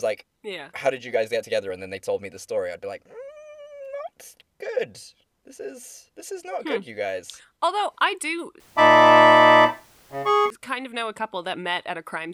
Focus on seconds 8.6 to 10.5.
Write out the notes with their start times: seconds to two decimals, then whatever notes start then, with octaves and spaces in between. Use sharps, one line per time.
8.77 A#2 D#4 E5 A5 B5 D6
10.12 C#3
10.25 G#4 C#6